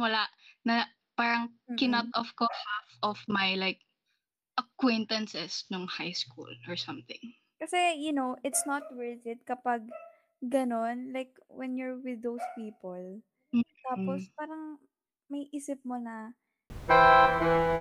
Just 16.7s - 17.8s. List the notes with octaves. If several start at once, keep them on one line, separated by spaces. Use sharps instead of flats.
E3 E4 C5 G5
E3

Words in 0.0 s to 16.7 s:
wala, na parang kinut Mm-mm. off ko half of my like acquaintances nung high school or something. Kasi, you know, it's not worth it kapag ganon, like, when you're with those people, tapos Mm. parang may isip mo na,